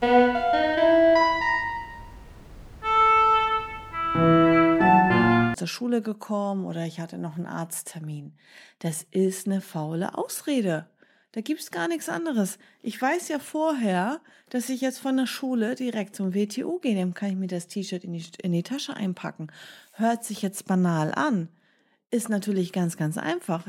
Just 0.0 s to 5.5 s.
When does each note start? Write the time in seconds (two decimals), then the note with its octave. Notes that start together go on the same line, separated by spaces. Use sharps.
0.02 B3
0.35 F5
0.53 D#4
0.77 E4
1.15 B5
1.41 A#5
2.84 A4
3.93 E4
4.15 E3
4.80 F#3 F#5 A5
5.10 A#2 F4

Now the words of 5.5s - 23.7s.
der Schule gekommen oder ich hatte noch einen Arzttermin. Das ist eine faule Ausrede. Da gibt's gar nichts anderes. Ich weiß ja vorher, dass ich jetzt von der Schule direkt zum WTU gehe. Dann kann ich mir das T-Shirt in die, in die Tasche einpacken. Hört sich jetzt banal an. Ist natürlich ganz, ganz einfach.